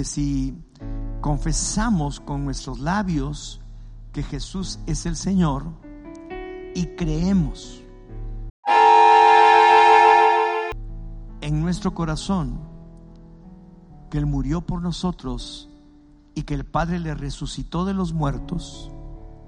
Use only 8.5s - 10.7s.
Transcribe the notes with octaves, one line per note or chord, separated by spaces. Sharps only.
F4 A4 G5 G#5 A#5